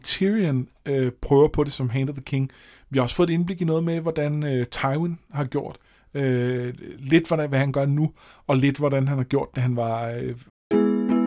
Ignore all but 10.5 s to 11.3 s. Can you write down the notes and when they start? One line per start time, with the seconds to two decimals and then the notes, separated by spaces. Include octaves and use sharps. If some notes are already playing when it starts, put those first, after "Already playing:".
10.71 G#3 B3 E4 G#4
11.09 G#3 B3 E4